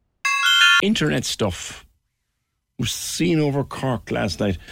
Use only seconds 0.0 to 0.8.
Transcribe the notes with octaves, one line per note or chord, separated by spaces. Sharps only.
C#6 G#6 C7 E7
F6 F#6 G7
F6 F#6 G#6 A6 D#7 F7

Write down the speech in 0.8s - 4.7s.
Internet stuff. Was seen over Cork last night.